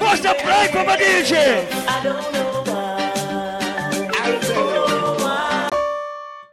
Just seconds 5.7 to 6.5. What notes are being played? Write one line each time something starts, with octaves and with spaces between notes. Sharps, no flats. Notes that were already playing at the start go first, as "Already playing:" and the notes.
D5 C#6